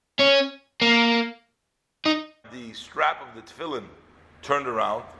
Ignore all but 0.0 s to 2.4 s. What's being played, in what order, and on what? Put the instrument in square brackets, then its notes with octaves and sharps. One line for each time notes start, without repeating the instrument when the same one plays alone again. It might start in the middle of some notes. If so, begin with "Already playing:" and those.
[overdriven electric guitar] C#4
A#3
D#4